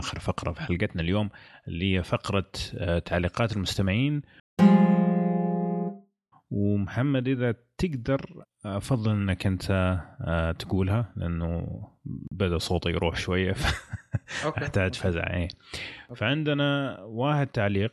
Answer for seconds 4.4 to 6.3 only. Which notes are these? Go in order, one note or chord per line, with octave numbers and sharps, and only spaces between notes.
F3 G3 G#3